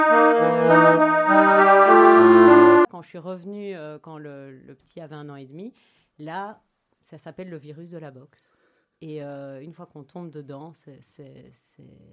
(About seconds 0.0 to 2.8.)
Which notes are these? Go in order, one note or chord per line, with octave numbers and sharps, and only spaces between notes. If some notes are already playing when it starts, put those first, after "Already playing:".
Already playing: D#4
A#3
E3
D#4
D#4
G3
G4
A3 F4
A2
D4